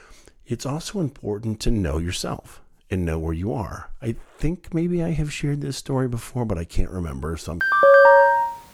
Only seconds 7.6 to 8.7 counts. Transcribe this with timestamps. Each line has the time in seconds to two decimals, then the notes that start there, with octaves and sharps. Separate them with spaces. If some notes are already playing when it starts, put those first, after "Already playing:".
7.61 G6
7.72 D6
7.83 C#5
7.94 G6
8.05 A#5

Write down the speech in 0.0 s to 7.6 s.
it's also important to know yourself and know where you are. I think maybe I have shared this story before, but I can't remember, so I'm